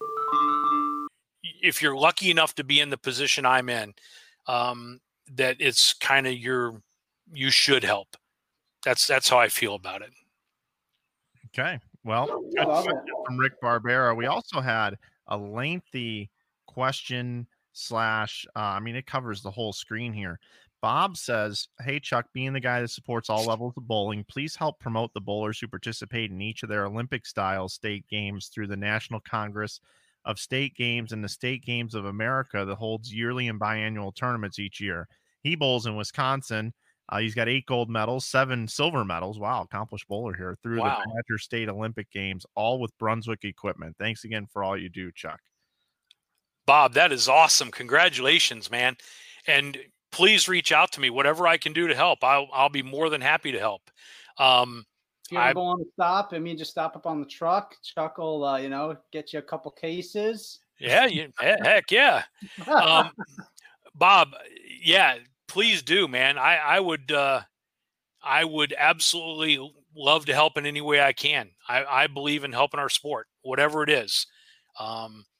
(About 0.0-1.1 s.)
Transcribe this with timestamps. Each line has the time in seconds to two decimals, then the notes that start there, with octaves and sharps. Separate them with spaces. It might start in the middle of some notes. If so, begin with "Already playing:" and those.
0.01 A4 D6
0.17 E6
0.28 C6
0.32 D4 D6
0.48 E6
0.64 D4 D6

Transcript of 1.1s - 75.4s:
if you're lucky enough to be in the position I'm in, um, that it's kind of your you should help. That's that's how I feel about it. Okay. Well, from Rick Barbera. We also had a lengthy question slash. Uh, I mean, it covers the whole screen here. Bob says, Hey, Chuck, being the guy that supports all levels of bowling, please help promote the bowlers who participate in each of their Olympic style state games through the National Congress of state games and the state games of America that holds yearly and biannual tournaments each year. He bowls in Wisconsin. Uh, he's got eight gold medals, seven silver medals. Wow, accomplished bowler here through Wow. the Badger State Olympic Games, all with Brunswick equipment. Thanks again for all you do, Chuck. Bob, that is awesome. Congratulations, man. And please reach out to me, whatever I can do to help. I'll, I'll be more than happy to help. Um, you ever I- go on the stop, I mean, just stop up on the truck. Chuck will, uh, you know, get you a couple cases. yeah, you, heck yeah. Um, Bob, yeah, please do, man. I, I would, uh, I would absolutely love to help in any way I can. I, I believe in helping our sport, whatever it is. Um,